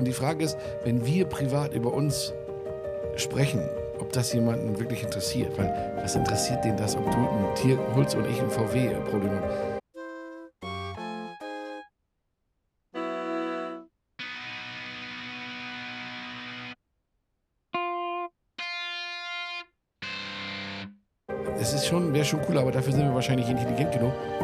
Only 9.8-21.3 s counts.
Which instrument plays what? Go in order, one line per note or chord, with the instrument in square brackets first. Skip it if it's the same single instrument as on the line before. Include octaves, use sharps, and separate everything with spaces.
[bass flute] E4 [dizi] C5
[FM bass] F#2 [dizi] G4 [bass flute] F5 [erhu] C#6
[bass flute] F3 [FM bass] A3 [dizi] A4 [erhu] G#5
[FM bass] D#4 [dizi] G#4 [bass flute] C5 [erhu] G#5
[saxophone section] F#3 B3 E4
[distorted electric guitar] B3 D#4
[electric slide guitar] F4
[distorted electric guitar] F4
G2 C5